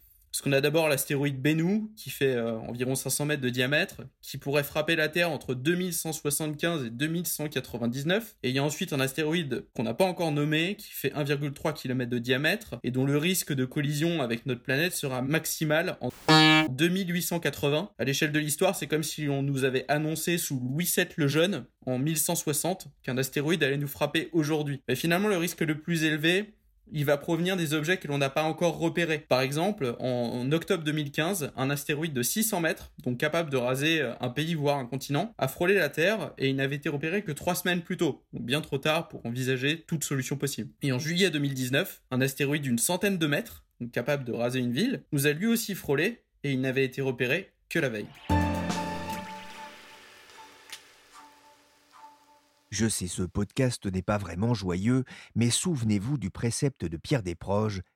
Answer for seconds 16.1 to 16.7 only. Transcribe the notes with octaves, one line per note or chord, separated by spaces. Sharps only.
D#3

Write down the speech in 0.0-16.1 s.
Parce qu'on a d'abord l'astéroïde Bennu, qui fait euh, environ 500 mètres de diamètre, qui pourrait frapper la Terre entre 2175 et 2199. Et il y a ensuite un astéroïde qu'on n'a pas encore nommé, qui fait 1,3 km de diamètre, et dont le risque de collision avec notre planète sera maximal en